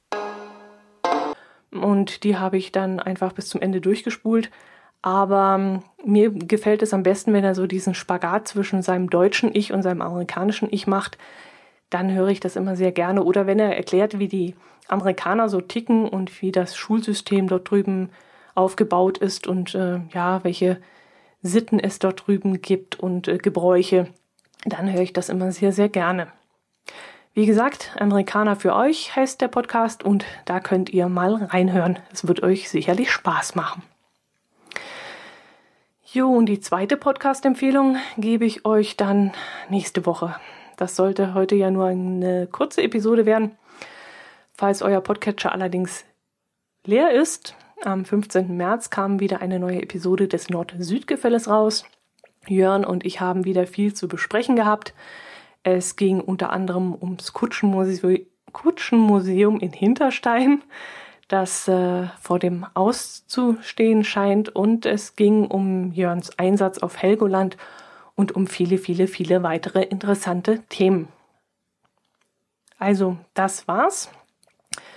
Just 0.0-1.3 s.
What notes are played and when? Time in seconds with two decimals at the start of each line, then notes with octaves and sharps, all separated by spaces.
0.12 G#3
1.04 F3
1.12 D3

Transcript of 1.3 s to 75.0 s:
Und die habe ich dann einfach bis zum Ende durchgespult. Aber ähm, mir gefällt es am besten, wenn er so diesen Spagat zwischen seinem deutschen Ich und seinem amerikanischen Ich macht. Dann höre ich das immer sehr gerne. Oder wenn er erklärt, wie die Amerikaner so ticken und wie das Schulsystem dort drüben aufgebaut ist und äh, ja, welche Sitten es dort drüben gibt und äh, Gebräuche, dann höre ich das immer sehr, sehr gerne. Wie gesagt, Amerikaner für euch heißt der Podcast und da könnt ihr mal reinhören. Es wird euch sicherlich Spaß machen. Jo, und die zweite Podcast-Empfehlung gebe ich euch dann nächste Woche. Das sollte heute ja nur eine kurze Episode werden. Falls euer Podcatcher allerdings leer ist, am 15. März kam wieder eine neue Episode des Nord-Süd-Gefälles raus. Jörn und ich haben wieder viel zu besprechen gehabt. Es ging unter anderem ums Kutschenmuseum, Kutschenmuseum in Hinterstein das äh, vor dem auszustehen scheint. Und es ging um Jörns Einsatz auf Helgoland und um viele, viele, viele weitere interessante Themen. Also, das war's.